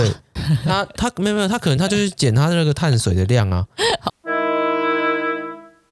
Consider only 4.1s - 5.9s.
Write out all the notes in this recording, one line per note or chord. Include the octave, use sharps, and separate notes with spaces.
D#3 G#3 E4